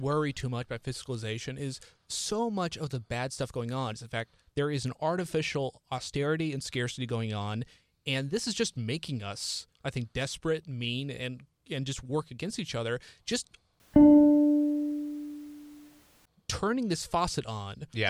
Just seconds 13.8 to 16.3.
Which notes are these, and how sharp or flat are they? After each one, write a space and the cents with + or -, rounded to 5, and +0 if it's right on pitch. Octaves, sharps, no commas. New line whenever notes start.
D4 +10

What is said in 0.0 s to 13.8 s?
worry too much about fiscalization is so much of the bad stuff going on is the fact there is an artificial austerity and scarcity going on, and this is just making us, I think, desperate, mean, and and just work against each other. Just